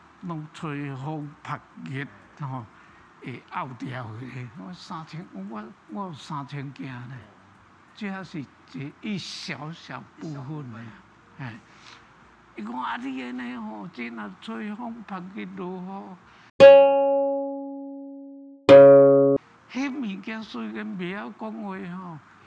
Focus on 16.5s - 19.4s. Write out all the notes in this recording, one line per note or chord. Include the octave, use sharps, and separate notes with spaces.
C#4
C#3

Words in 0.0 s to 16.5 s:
拢吹风拍日，吼，会拗掉的。我三千，我我有三千件呢。这是一一小小部分的。哎，伊讲啊，你安尼吼，真若吹风拍日如何，